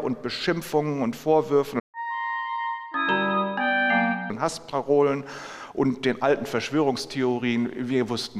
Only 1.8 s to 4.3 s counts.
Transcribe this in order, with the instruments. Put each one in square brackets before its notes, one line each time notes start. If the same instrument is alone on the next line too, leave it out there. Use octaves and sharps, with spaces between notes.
[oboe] A#5
[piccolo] C6
[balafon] C#4 [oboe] E4 [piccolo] D#6
[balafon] D3 F#4 A#5 [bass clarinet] G3
[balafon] B3 [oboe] D5 [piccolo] G5
[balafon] F#3 G#5 [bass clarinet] A#3